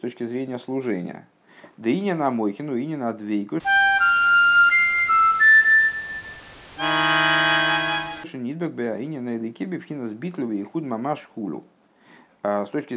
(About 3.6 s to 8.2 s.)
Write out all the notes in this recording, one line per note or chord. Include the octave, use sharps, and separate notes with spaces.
G5
F6
C7
E6
A6
A6
D#3 E4 G#5